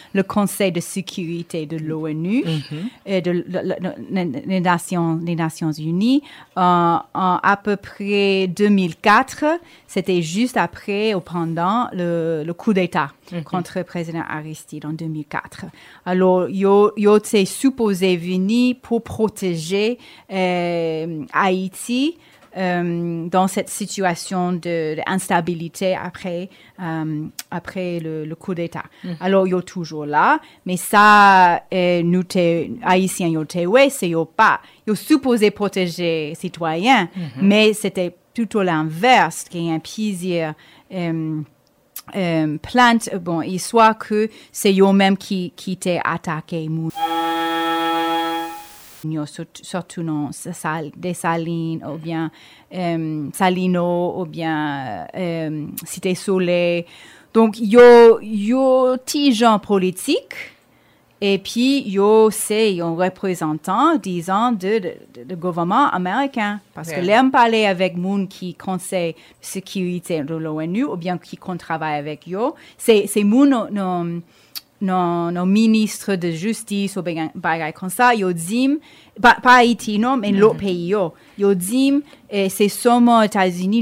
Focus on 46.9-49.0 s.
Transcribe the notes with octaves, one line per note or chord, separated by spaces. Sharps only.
E3 G#5